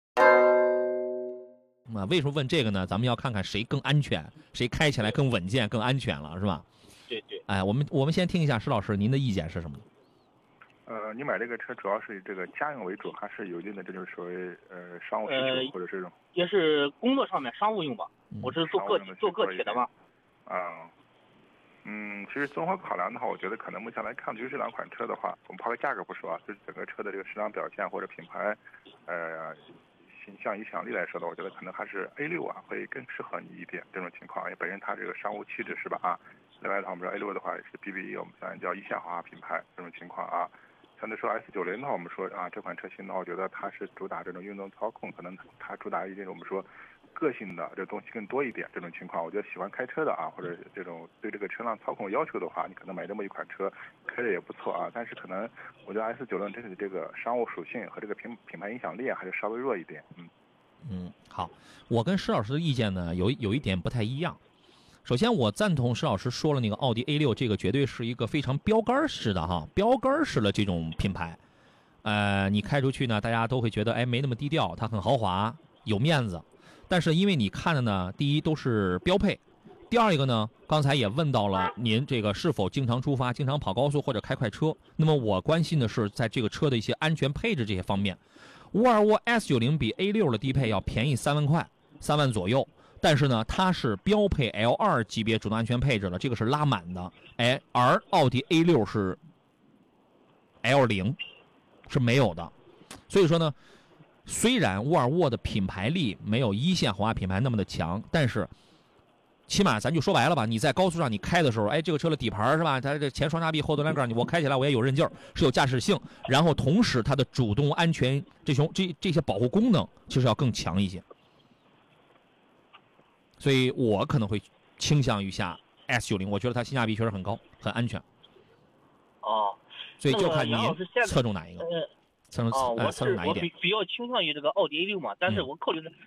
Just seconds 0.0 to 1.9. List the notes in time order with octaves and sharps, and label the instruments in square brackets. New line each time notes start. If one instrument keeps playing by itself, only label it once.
[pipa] B2 C5